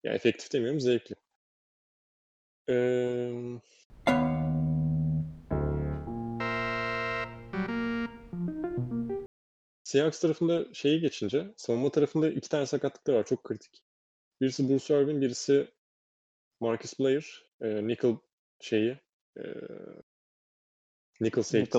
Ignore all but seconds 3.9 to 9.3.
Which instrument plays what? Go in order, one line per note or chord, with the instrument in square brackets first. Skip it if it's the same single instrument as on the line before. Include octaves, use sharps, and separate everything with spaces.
[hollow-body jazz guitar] D#2 B3 C#5 F5
[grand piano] D1 D2
A#2
[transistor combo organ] A#4 C5 E5
F#3 G3
A#3
[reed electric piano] F3
D#4
F4
B2
A#3
G4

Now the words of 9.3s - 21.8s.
Seahawks tarafında şeyi geçince, savunma tarafında iki tane sakatlıklar var. Çok kritik. Birisi Bruce Irvin, birisi Marcus Blair. E, nickel şeyi e, nickel safety.